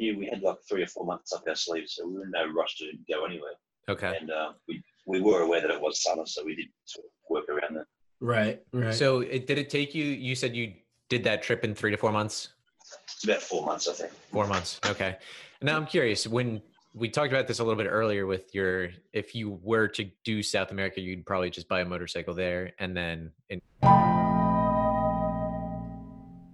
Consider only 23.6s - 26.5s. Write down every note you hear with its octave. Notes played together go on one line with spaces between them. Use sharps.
A#1 C3 F3 A3 D#5 G5 B5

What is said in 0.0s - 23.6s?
knew we had like three or four months up our sleeves, so we were in no rush to go anywhere. Okay. And uh, we, we were aware that it was summer, so we did sort of work around that. Right. Right. So it, did it take you? You said you did that trip in three to four months. It's about four months, I think. Four months. Okay. Now I'm curious. When we talked about this a little bit earlier, with your, if you were to do South America, you'd probably just buy a motorcycle there, and then in